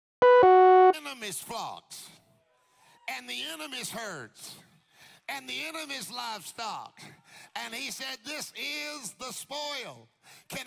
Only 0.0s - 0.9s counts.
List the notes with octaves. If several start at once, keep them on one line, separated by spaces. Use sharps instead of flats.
B4
F#4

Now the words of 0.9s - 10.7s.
enemy's flocks and the enemy's herds and the enemy's livestock. And he said, This is the spoil. Can